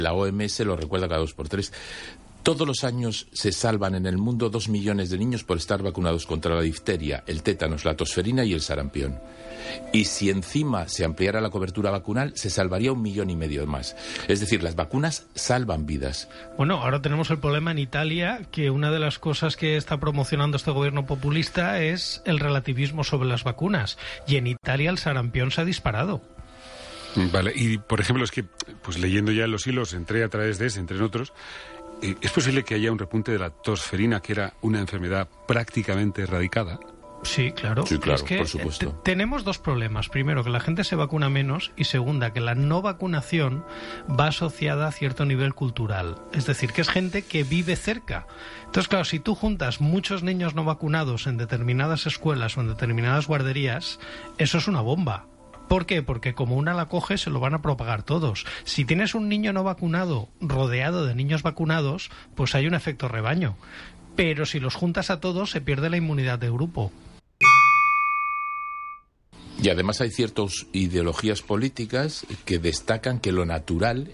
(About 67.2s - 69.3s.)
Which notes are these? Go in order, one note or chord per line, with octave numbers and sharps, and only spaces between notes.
D6 C#7 D#7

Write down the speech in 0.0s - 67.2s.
la OMS lo recuerda cada dos por tres. Todos los años se salvan en el mundo dos millones de niños por estar vacunados contra la difteria, el tétanos, la tosferina y el sarampión. Y si encima se ampliara la cobertura vacunal, se salvaría un millón y medio más. Es decir, las vacunas salvan vidas. Bueno, ahora tenemos el problema en Italia, que una de las cosas que está promocionando este gobierno populista es el relativismo sobre las vacunas. Y en Italia el sarampión se ha disparado. Vale, y por ejemplo, es que, pues leyendo ya los hilos, entré a través de ese, entre otros, eh, ¿Es posible que haya un repunte de la tosferina, que era una enfermedad prácticamente erradicada? Sí, claro. Sí, claro, por supuesto. Tenemos dos problemas. Primero, que la gente se vacuna menos y segunda, que la no vacunación va asociada a cierto nivel cultural. Es decir, que es gente que vive cerca. Entonces, claro, si tú juntas muchos niños no vacunados en determinadas escuelas o en determinadas guarderías, eso es una bomba. ¿Por qué? Porque como una la coge, se lo van a propagar todos. Si tienes un niño no vacunado rodeado de niños vacunados, pues hay un efecto rebaño. Pero si los juntas a todos, se pierde la inmunidad de grupo.